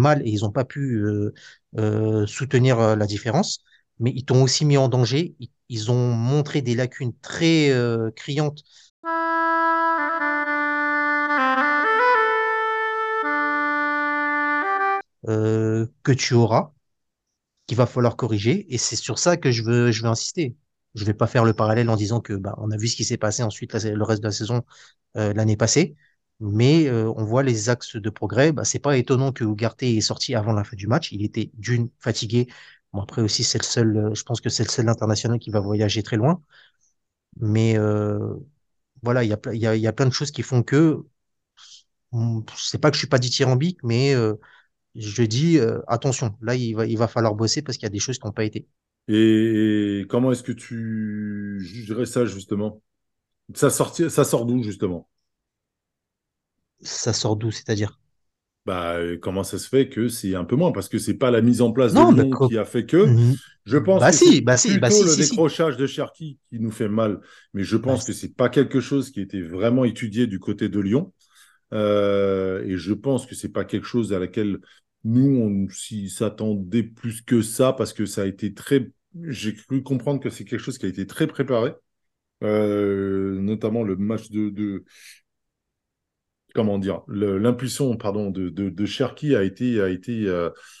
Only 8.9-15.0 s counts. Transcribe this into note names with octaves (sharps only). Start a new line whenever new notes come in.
E4
D4
E4
D4
D4
D4
C4
C4
D4
A4
B4
A4
D4
G4
G4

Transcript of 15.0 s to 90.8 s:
euh, que tu auras, qu'il va falloir corriger, et c'est sur ça que je veux, insister. Je vais pas faire le parallèle en disant que bah, on a vu ce qui s'est passé ensuite le reste de la saison l'année passée mais euh, on voit les axes de progrès. Bah, c'est pas étonnant que Ugarte est sorti avant la fin du match. Il était d'une fatigué. Bon après aussi c'est le seul, euh, je pense que c'est le seul international qui va voyager très loin. Mais euh, voilà, il y a, y, a, y a plein de choses qui font que c'est pas que je suis pas dithyrambique, mais euh, je dis attention. Là, il va, il va falloir bosser parce qu'il y a des choses qui n'ont pas été. Et comment est-ce que tu jugerais ça justement? Ça sort, ça sort d'où justement? Ça sort d'où, c'est-à-dire? Bah, comment ça se fait que c'est un peu moins? Parce que c'est pas la mise en place de Lyon qui a fait que. Mhm. Je pense bah que si, bah si, bah plutôt le décrochage de Cherki qui nous fait mal. Mais je pense bah, que c'est pas quelque chose qui était vraiment étudié du côté de Lyon. Euh, et je pense que c'est pas quelque chose à laquelle nous on s'attendait plus que ça parce que ça a été très. J'ai cru comprendre que c'est quelque chose qui a été très préparé. Euh, notamment le match de, de comment dire, l'impulsion pardon de, de, de, Cherki a été a été euh,